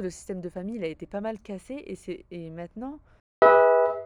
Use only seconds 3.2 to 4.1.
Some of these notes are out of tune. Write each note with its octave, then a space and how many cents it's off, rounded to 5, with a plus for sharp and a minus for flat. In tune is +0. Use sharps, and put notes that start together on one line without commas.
G#4 -35 B4 -10 E5 -35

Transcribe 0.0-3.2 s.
le système de famille, il a été pas mal cassé et, c'est, et maintenant,